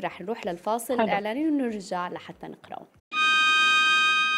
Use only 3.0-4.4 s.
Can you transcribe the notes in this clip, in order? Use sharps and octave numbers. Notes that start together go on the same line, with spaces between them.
D#6 G6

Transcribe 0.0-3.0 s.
رح نروح للفاصل الإعلاني ونرجع لحتى نقرأه.